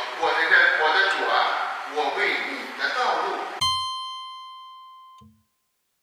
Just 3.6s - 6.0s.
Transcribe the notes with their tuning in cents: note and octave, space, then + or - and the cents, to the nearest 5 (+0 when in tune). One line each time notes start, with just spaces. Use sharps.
C6 -10